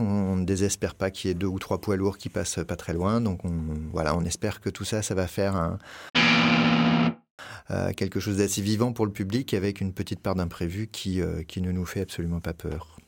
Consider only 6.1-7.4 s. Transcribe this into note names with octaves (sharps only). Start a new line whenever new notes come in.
E2 A#2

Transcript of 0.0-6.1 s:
On, ne désespère pas qu'il y ait deux ou trois poids lourds qui passent pas très loin. Donc, on, voilà, on espère que tout ça, ça va faire